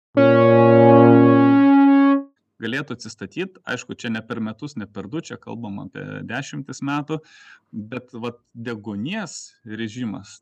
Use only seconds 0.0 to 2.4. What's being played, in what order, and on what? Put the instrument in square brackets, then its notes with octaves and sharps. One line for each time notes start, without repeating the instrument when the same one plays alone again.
[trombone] A#2 [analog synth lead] C#4